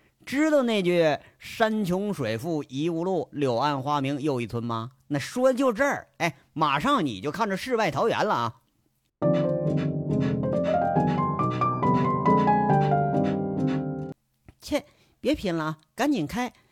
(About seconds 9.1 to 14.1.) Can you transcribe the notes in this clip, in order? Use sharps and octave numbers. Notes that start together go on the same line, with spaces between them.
D#2 D3 F3 C4 D5
C5
G1 F2 D#3 G3 C4
F1 F2 D3 G#3 C4
C5
F1 F2 C3 D5
D#5
F5
G5
G1 F2 D#3 G3 B3 G#5
C6
B1 B2 B3 D6
D6
G1 F2 C3 G3 B3 B5
C6
F2 D3 G#3 C4 B5
G#5
D2 D3 G3 G5
F5
G2 D#3 G3 C4
D#2 D3 G3 C4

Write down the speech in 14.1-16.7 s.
切，别拼了，赶紧开，